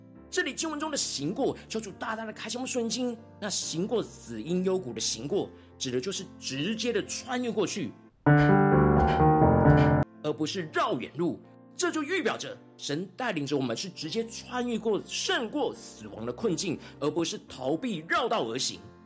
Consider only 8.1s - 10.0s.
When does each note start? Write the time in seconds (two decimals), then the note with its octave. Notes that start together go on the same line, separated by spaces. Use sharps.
8.26 D3
8.49 G3
8.72 D2
8.96 D#2
9.19 D#3
9.42 F1
9.65 D3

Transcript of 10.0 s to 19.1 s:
而不是绕远路。这就预表着神带领着我们是直接穿越过、胜过死亡的困境，而不是逃避绕道而行。